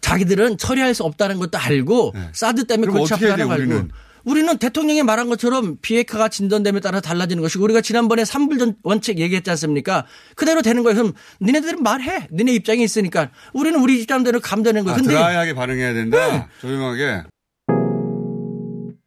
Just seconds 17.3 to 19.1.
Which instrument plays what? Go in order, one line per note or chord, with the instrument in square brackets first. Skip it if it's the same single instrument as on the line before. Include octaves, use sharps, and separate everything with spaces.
[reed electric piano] C3 E3 F#3 A#3 G#4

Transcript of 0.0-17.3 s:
자기들은 처리할 수 없다는 것도 알고 사드 때문에 네. 골치 아프다는 거 돼요, 알고. 우리는? 대통령이 말한 것처럼 비핵화가 진전됨에 따라 달라지는 것이고 우리가 지난번에 삼불전 원칙 얘기했지 않습니까? 그대로 되는 거예요. 그럼 니네들은 말해. 니네 입장이 있으니까 우리는 우리 입장대로 감되는 거예요. 아, 근데 드라이하게 반응해야 된다. 조용하게.